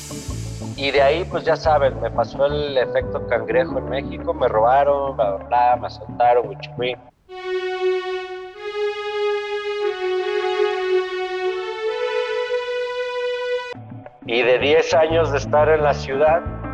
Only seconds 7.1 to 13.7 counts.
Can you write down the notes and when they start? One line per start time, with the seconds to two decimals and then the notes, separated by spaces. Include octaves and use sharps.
7.27 F#4
8.52 G#4
9.35 G#4
9.77 F#4
10.18 G#4
10.60 F#4
11.44 A4
11.85 B4
12.27 B4